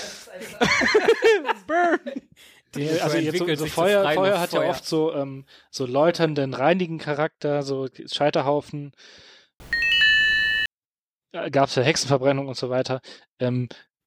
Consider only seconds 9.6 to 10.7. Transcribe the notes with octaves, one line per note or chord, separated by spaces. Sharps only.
A#6
E7
F#7
A6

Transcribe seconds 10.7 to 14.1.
Äh, Gab es ja Hexenverbrennung und so weiter. Ähm,